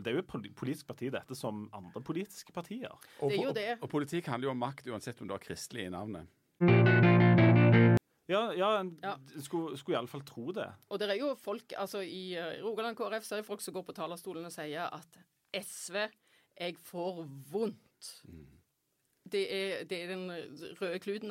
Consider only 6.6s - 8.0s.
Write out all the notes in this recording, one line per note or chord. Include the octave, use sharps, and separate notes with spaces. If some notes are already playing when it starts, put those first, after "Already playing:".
Already playing: F3
A#2 G4
F#4
F3 F4
F4
A#2 E4
D4
F3 A#3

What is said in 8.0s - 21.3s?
Ja, ja en Ja. skulle, skulle iallfall tro det. Og det er jo folk, altså I eh, Rogaland KrF så er det folk som går på talerstolen og sier at SV Jeg får vondt. Det er, det er den røde kluten.